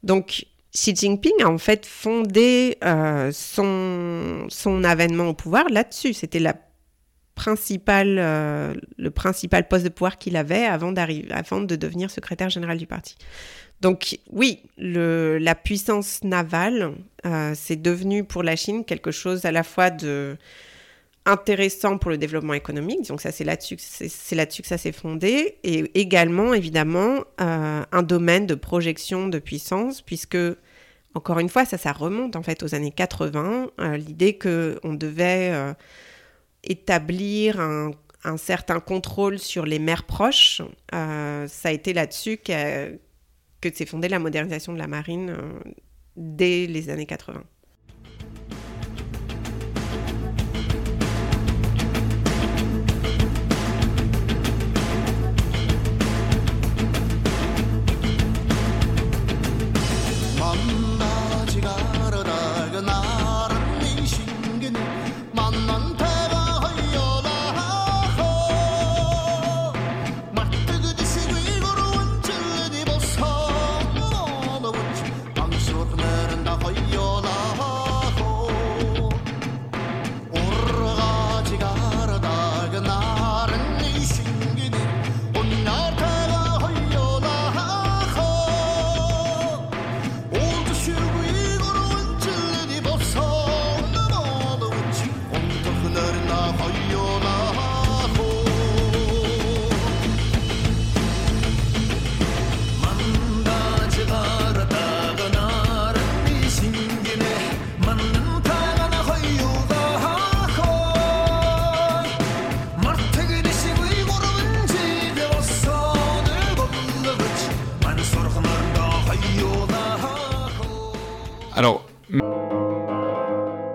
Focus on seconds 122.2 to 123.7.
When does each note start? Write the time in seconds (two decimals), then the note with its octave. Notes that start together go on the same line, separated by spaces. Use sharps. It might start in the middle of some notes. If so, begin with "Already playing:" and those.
Already playing: G#2 A3
122.32 E3
122.50 G#2
122.70 E3
122.88 G#2 G#3 C4
123.02 A3 C#4
123.09 E3
123.15 G#3 C4
123.28 G#2
123.47 E3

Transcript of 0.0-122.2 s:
Donc, Xi Jinping a en fait fondé son, son avènement au pouvoir là-dessus. C'était la principal, euh, le principal poste de pouvoir qu'il avait avant, avant de devenir secrétaire général du parti. Donc oui, le, la puissance navale, euh, c'est devenu pour la Chine quelque chose à la fois de intéressant pour le développement économique, donc ça c'est là-dessus là-dessus que ça s'est fondé, et également évidemment euh, un domaine de projection de puissance, puisque encore une fois ça ça remonte en fait aux années 80, l'idée que on devait établir un, certain contrôle sur les mers proches. Euh, ça a été là-dessus que, s'est fondée la modernisation de la marine euh, dès les années 80.